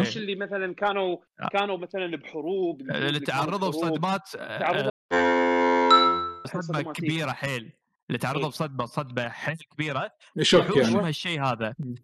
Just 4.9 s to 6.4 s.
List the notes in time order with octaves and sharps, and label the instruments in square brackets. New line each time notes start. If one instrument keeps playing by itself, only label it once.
[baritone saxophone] F2
[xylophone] E6